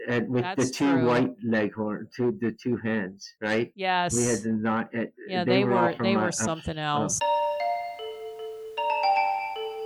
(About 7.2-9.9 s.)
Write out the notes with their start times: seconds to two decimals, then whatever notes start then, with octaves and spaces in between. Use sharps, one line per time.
7.21 D5 A#5
7.60 F5
7.99 A4
8.39 A4
8.77 D5 A#5
8.90 A5
9.03 G5
9.16 G5 A5
9.56 A4